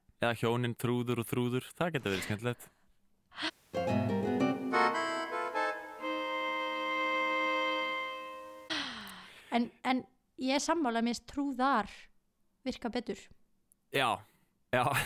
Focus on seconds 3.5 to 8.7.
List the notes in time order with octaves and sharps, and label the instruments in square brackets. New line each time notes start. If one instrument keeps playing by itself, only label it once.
[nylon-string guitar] F2 C5 C#5 F5
G#2 B2 G#3 D#5 E5 G#5
G3 A#4
B3 F#4 G#4
C#3 C4 F#4 D5
[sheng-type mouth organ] A#3 F4 F#4 A4 D#5 F#5
E4 B5 C6 G6
F4 A4 B4
D#4 A4 C5 G#5 A5
[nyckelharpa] D#4 C5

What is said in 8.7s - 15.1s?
en, en ég er sammála mér trúðar virka betur. Já, já,